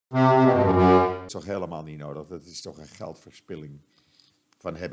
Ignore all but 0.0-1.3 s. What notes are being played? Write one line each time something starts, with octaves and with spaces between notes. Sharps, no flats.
C3
C3
B2
G2
F#2
F#2